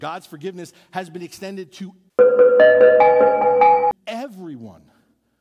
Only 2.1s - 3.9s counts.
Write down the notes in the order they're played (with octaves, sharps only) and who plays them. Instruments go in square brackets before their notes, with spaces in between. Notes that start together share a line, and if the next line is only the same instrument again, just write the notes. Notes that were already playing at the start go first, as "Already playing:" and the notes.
[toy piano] B4
B4
D#5
B4
G#5
B4
G#5
G#5